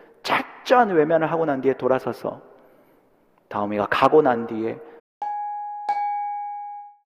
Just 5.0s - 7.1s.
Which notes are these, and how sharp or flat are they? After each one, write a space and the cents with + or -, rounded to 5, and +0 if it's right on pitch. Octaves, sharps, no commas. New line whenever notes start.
G#5 -5
G#5 -15